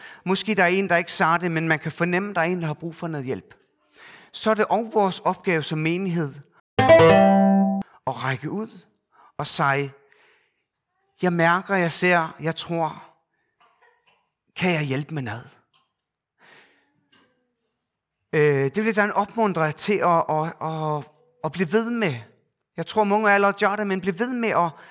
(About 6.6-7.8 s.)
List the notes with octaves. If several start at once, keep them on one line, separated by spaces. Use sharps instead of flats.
C4
E4
E3
G3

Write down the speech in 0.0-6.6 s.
Måske der er en, der ikke sagde det, men man kan fornemme, at der er en, der har brug for noget hjælp. Så er det også vores opgave som menighed